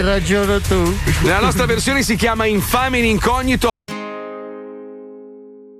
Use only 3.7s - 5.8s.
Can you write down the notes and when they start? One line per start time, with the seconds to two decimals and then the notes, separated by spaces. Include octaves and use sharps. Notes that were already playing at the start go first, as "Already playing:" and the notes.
3.88 G#3 C4 D#4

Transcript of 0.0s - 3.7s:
ragione tu. Nella nostra versione si chiama Infame in incognito.